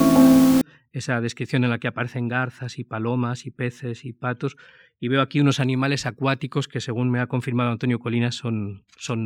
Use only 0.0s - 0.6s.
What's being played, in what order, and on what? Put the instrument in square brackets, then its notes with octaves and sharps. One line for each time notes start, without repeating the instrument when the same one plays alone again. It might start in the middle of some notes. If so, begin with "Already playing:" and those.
Already playing: [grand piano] E3 A3 C4 [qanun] C#4
[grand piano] C4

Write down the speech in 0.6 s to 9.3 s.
esa descripción en la que aparecen garzas y palomas y peces y patos, y veo aquí unos animales acuáticos que, según me ha confirmado Antonio Colinas, son, son